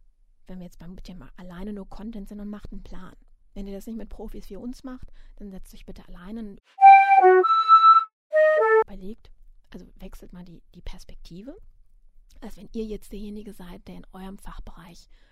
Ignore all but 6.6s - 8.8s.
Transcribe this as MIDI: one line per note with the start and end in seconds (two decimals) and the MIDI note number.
6.80 7.18 79
7.20 7.38 66
7.43 7.97 88
8.32 8.58 75
8.58 8.80 69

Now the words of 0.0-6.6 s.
wenn wir jetzt beim Thema alleine nur Content sind und macht einen Plan. Wenn ihr das nicht mit Profis wie uns macht, dann setzt euch bitte alleine und